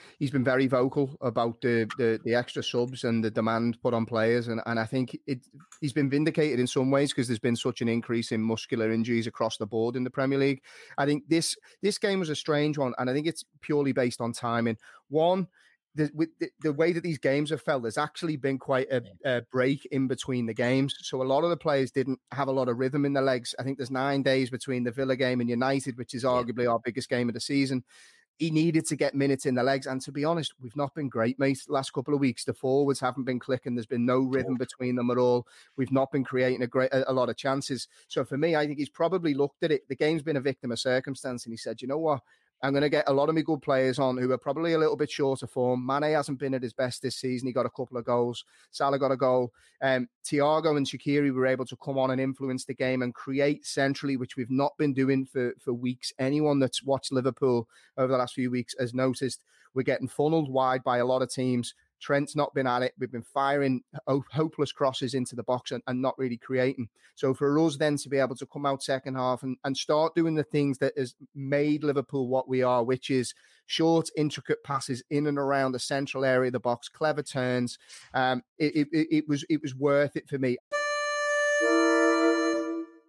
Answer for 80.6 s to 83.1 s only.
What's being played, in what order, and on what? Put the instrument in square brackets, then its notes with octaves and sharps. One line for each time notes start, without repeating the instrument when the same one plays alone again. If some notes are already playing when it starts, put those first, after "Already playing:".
[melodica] D5
[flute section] E4 A#4